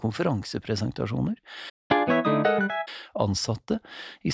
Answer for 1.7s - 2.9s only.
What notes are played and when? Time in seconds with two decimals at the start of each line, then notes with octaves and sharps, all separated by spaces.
1.91 D4 F4 G#4 D5
2.07 E3 B3 E4 C#5 E5
2.25 D3 A3 D#4 E4 D#6
2.45 G#3 A4 A#4 D#5 F#5
2.58 G3 F#6
2.70 E5 G#5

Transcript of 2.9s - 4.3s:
Ansatte i